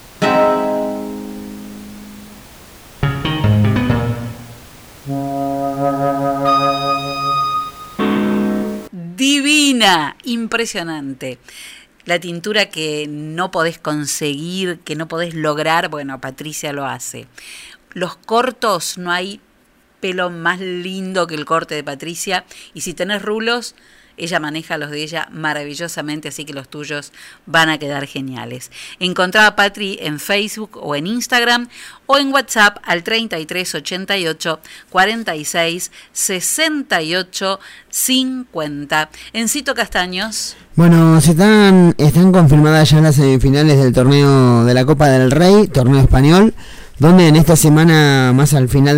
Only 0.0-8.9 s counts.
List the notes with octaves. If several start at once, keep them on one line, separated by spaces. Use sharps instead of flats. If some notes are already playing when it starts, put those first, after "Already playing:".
G#3 C4 D#4 E5 F#5
C#3
D#3
G#2
C3
B3
A#2
C#3
D#6
G#3 B3 C#4 D#4 F#4 A4